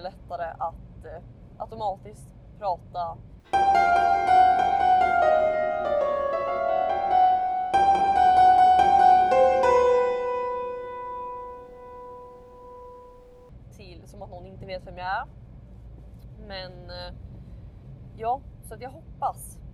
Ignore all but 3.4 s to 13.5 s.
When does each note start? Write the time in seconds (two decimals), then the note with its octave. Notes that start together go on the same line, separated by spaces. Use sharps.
3.53 G5
3.75 F5
3.96 G5
4.27 F#5
4.59 G5
4.80 F#5
5.01 F5
5.22 D#5
5.85 D5
6.01 C#5
6.33 E5
6.47 F5
6.68 F#5
6.89 G5
7.11 F#5
7.74 G5
7.95 G5
8.16 F#5
8.37 F#5
8.58 F#5
8.79 G5
8.99 F#5
9.31 C5
9.63 B4